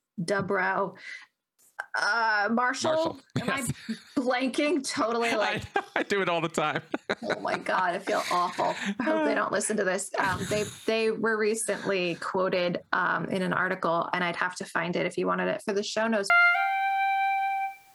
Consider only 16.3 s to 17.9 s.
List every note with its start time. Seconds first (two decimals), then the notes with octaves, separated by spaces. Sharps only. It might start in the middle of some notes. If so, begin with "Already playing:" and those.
Already playing: F5
16.55 G5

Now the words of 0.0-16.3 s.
Dubrow, uh, Marshall. Marshall, Am yes. I blanking totally? Like, I, I do it all the time oh my god, I feel awful. I hope they don't listen to this. Um, they they were recently quoted um, in an article, and I'd have to find it if you wanted it for the show notes.